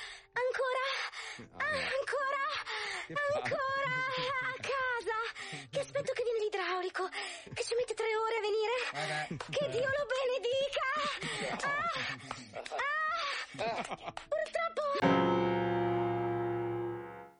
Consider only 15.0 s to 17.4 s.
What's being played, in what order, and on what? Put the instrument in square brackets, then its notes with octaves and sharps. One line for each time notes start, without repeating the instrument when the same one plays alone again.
[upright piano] C#2 F#3 C4 [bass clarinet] A#2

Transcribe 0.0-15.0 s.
ancora, ah, ancora, ancora a casa. Che aspetto che viene l'idraulico, che ci mette tre ore a venire. Che Dio lo benedica. Ah, ah, purtroppo